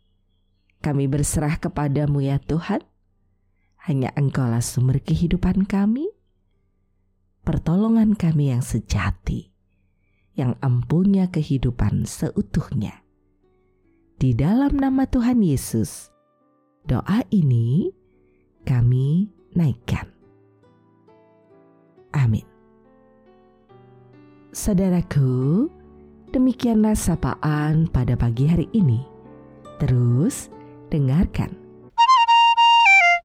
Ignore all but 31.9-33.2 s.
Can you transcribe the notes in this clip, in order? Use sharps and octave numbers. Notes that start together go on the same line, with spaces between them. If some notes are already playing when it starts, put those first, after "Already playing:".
A#5
C6
A#5
A#5
A#5
G5
F5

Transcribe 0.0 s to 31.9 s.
Kami berserah kepadamu ya Tuhan, hanya engkaulah sumber kehidupan kami, pertolongan kami yang sejati yang ampunya kehidupan seutuhnya. Di dalam nama Tuhan Yesus, doa ini kami naikkan. Amin. Saudaraku, demikianlah sapaan pada pagi hari ini. Terus dengarkan